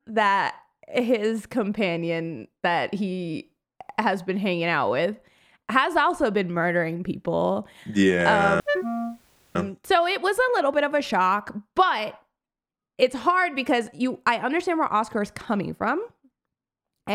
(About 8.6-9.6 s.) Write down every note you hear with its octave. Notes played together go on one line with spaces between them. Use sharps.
D5
F#4
A#3